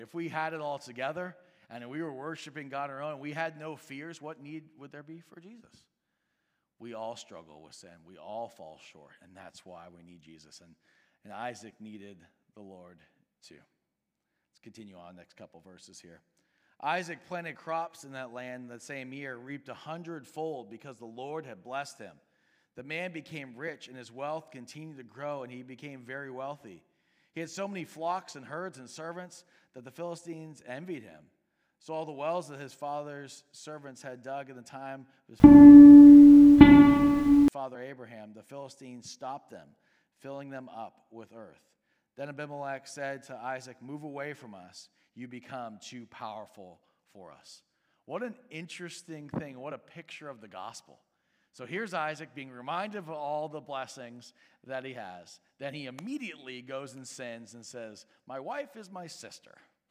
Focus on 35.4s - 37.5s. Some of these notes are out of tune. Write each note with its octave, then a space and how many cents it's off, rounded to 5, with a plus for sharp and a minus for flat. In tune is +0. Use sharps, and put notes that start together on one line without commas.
D4 -30
D4 -45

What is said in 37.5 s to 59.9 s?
father Abraham, the Philistines stopped them, filling them up with earth. Then Abimelech said to Isaac, Move away from us. You become too powerful for us. What an interesting thing. What a picture of the gospel. So here's Isaac being reminded of all the blessings that he has. Then he immediately goes and sins and says, My wife is my sister